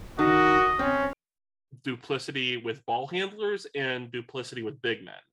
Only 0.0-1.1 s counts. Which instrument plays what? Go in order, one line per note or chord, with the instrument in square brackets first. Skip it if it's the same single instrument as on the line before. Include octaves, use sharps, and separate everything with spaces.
[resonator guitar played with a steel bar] D#3 [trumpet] F#4 [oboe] D#5
[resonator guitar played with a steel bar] C4 [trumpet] C#4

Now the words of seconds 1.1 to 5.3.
duplicity with ball handlers and duplicity with big men.